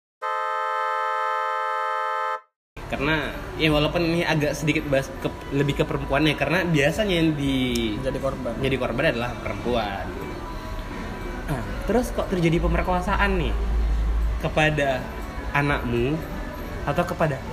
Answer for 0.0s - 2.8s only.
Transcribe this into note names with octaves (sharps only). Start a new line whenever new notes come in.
A4 C5 D#5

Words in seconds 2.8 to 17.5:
Karena ya walaupun ini agak sedikit bahas ke, lebih ke perempuannya karena biasanya yang di jadi korban. Jadi korban adalah perempuan. Ah, terus kok terjadi pemerkosaan nih? Kepada anakmu atau kepada